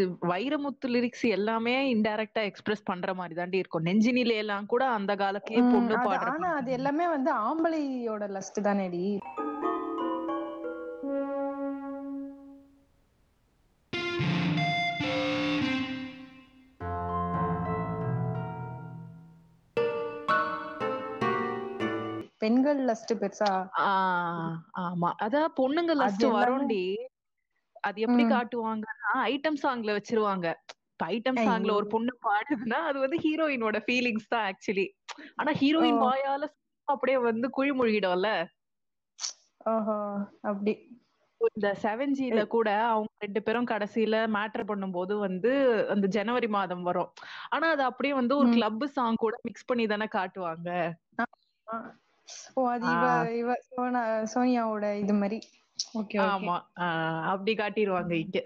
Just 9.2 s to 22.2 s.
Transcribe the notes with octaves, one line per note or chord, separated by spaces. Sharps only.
G5 A#5
D4 D#4 A4 D#6
E4 F#4 A4 F5 C#6 D#6
E4 C5 B5 C6
D5 G#5 C#6
B4
C#4
F4
D3 F3
F5
D4 C5
C4
F2
C6
A1
E5
B2
A#4
D4 A#4
D4 D#4 C#6 E6 F#6
C4 A4
A#3 F#4 G4
A2 D5 F#5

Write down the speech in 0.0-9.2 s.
வைரமுத்து லிரிக்ஸ் எல்லாமே இன்டைரக்டா எக்ஸ்பிரஸ் பண்ற மாதிரி தாண்டி இருக்கும். நெஞ்சினிலே எல்லாம் கூட அந்த காலத்திலேயே பொண்ணு பாடுற ஆனா அது எல்லாமே வந்து ஆம்பளையோட லஸ்ட் தானேடி.